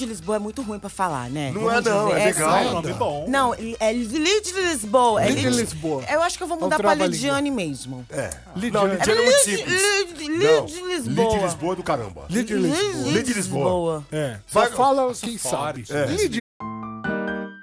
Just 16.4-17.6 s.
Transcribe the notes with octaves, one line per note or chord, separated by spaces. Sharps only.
A2 C6
D6
G3 A#3 D#4 F#6
G6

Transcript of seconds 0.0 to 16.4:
Lisboa é muito ruim pra falar, né? Não Vamos é não, dizer. é legal. É um nome bom. Não, é Lid Lisboa. É Lid Lid- Lisboa. Eu acho que eu vou É mudar pra. Lidiane mesmo. É. Lidiane. Não, Lidiane é muito Lid- simples. Lid- Não, Lid Lisboa. Lid Lisboa é do caramba. Lid Lisboa. Lid Lisboa. É, só fala quem sabe. É. Lid